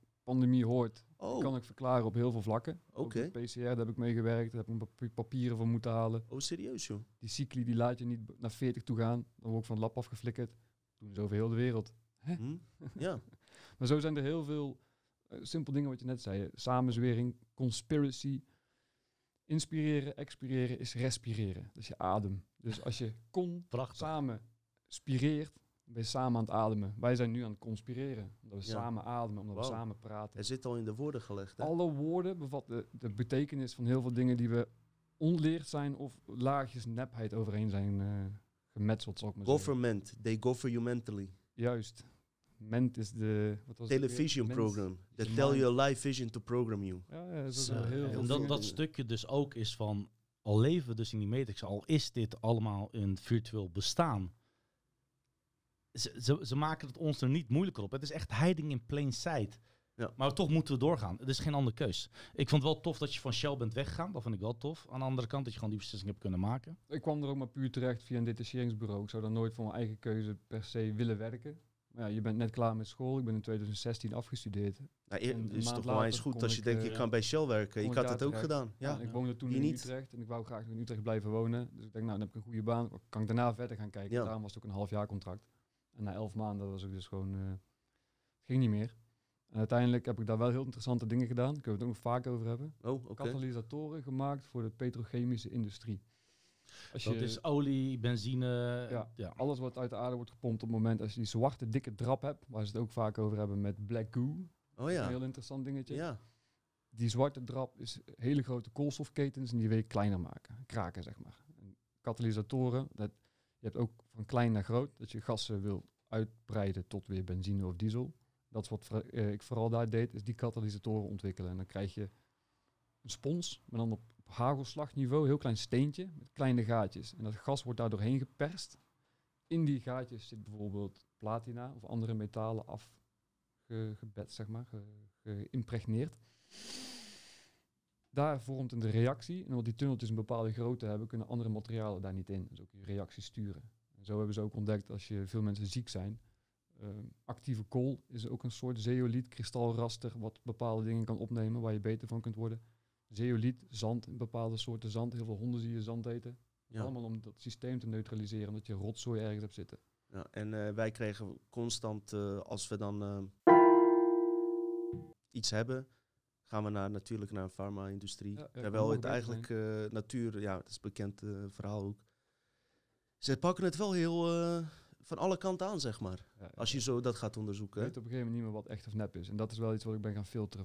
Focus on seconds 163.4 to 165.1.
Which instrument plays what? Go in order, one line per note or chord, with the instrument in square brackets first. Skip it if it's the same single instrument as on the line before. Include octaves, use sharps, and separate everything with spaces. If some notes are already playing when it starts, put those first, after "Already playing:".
[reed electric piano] E4 F4 A#4 G5 B5